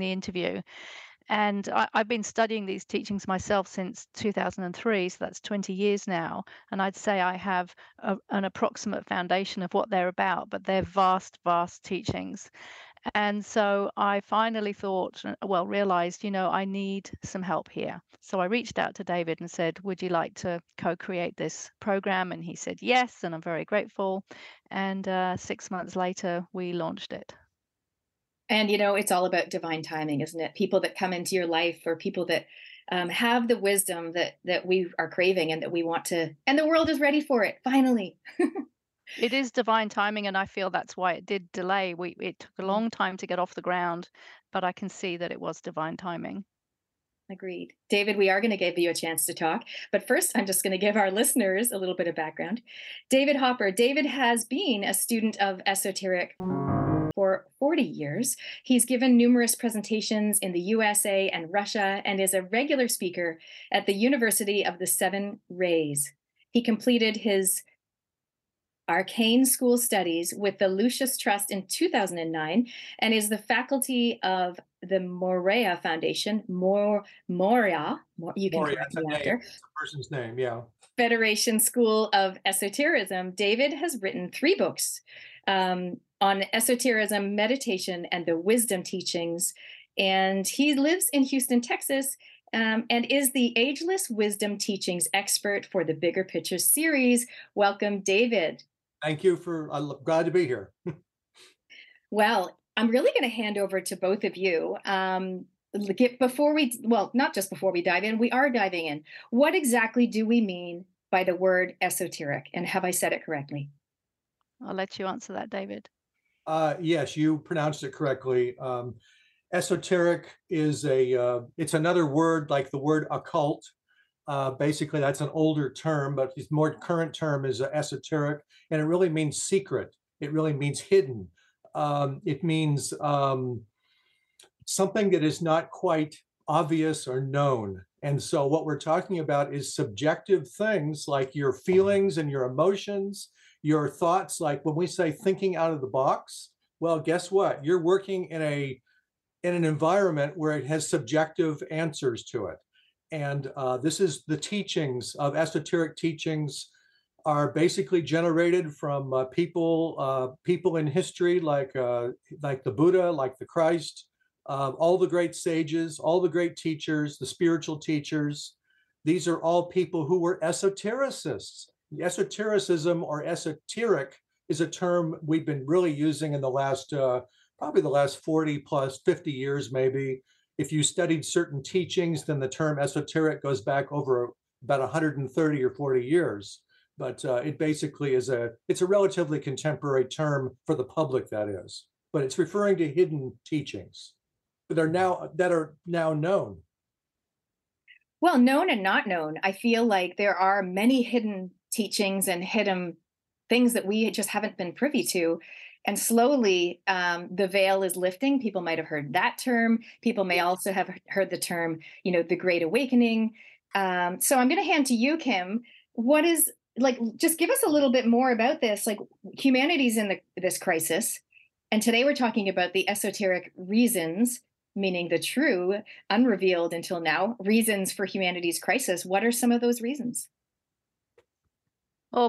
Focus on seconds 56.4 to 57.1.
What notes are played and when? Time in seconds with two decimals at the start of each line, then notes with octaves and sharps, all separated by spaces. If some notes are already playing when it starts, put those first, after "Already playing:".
Already playing: F#3
56.50 C#3
56.68 G#1
56.87 D#3